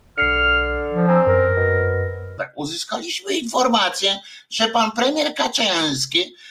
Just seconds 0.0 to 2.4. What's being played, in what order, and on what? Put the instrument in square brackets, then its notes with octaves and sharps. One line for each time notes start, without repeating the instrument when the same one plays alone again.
[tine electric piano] B1 C7 C#7 [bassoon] D3 [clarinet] F6
[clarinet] F3
[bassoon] C4 [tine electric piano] G#5 A#5 E6
[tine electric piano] F#2 [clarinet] A#4
[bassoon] B2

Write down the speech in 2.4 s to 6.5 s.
tak, uzyskaliśmy informację, że pan premier Kaczyński